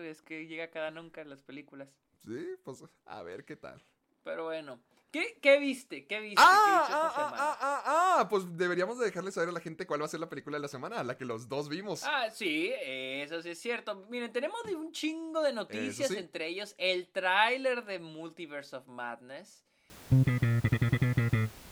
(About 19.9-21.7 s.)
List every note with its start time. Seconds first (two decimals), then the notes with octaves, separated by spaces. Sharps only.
20.12 C3
20.27 B2
20.42 A#2
20.64 G#2
20.72 A2
20.82 A#2
20.92 A#2
21.02 B2
21.17 A#2
21.33 A2